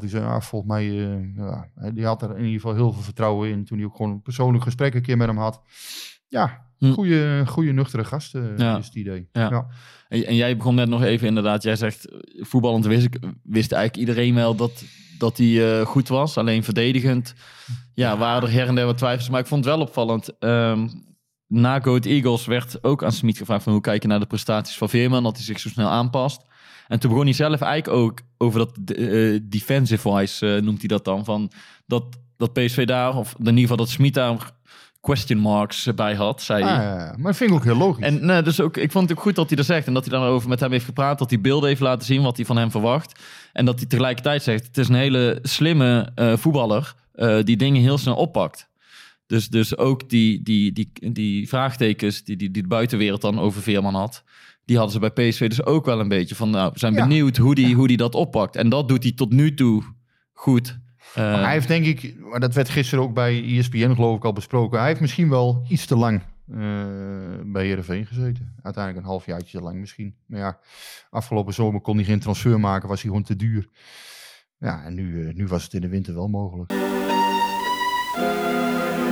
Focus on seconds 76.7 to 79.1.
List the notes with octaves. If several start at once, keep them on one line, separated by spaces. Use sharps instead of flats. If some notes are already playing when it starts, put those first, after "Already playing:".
Already playing: G3 B3 D4 A#5
A#5
B5
F3 G#3 B3 F5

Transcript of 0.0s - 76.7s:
Die zei, ah, volgens mij, eh, ja, die had er in ieder geval heel veel vertrouwen in. Toen hij ook gewoon een persoonlijk gesprek een keer met hem had. Ja, Hm. goede, goede nuchtere gast eh, Ja. is het idee. Ja. Ja. En, en jij begon net nog even inderdaad. Jij zegt, voetballend wist, ik, wist eigenlijk iedereen wel dat, dat hij goed was. Alleen verdedigend ja, waren er her en der wat twijfels. Maar ik vond het wel opvallend. ehm, na Go Ahead Eagles werd ook aan Smit gevraagd van hoe kijk je naar de prestaties van Veerman. Dat hij zich zo snel aanpast. En toen begon hij zelf eigenlijk ook over dat eh, defensive wise, eh, noemt hij dat dan. Van dat, dat PSV daar, of in ieder geval dat Smit daar question marks bij had, zei hij. Ah, ja, ja. maar dat vind ik ook heel logisch. En nee, dus ook, ik vond het ook goed dat hij dat zegt. En dat hij daarover met hem heeft gepraat. Dat hij beelden heeft laten zien wat hij van hem verwacht. En dat hij tegelijkertijd zegt: Het is een hele slimme eh, voetballer. die dingen heel snel oppakt. Dus, dus ook die, die, die, die vraagtekens die, die, die de buitenwereld dan over Veerman had. Die hadden ze bij PSV dus ook wel een beetje van. Nou, we zijn Ja. benieuwd hoe die, hoe die dat oppakt. En dat doet hij tot nu toe goed. Eh, hij heeft denk ik, maar dat werd gisteren ook bij ESPN geloof ik al besproken. Hij heeft misschien wel iets te lang eh, bij Heerenveen gezeten. Uiteindelijk een halfjaartje te lang misschien. Maar ja, afgelopen zomer kon hij geen transfer maken, was hij gewoon te duur. Ja, en nu, eh, nu was het in de winter wel mogelijk.